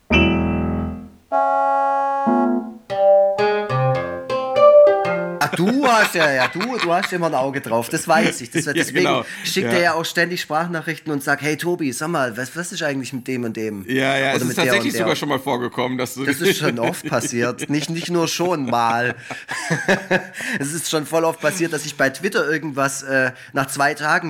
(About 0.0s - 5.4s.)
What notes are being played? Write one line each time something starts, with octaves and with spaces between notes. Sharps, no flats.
E1 F#3 E4 D7 E7 F#7
C#4 E5 F#5
A3 B3 F4
G3
G#3
C3
F2
C4
D5
G4
F3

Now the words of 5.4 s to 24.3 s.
Ach, du hast ja, ja, du, du hast immer ein Auge drauf, das weiß ich. Das, deswegen ja, genau. schickt er ja auch ständig Sprachnachrichten und sagt, hey Tobi, sag mal, was, was ist eigentlich mit dem und dem? Ja, ja, Oder es ist tatsächlich sogar schon mal vorgekommen, dass du... Das ist schon oft passiert, nicht, nicht nur schon mal. es ist schon voll oft passiert, dass ich bei Twitter irgendwas äh, nach zwei Tagen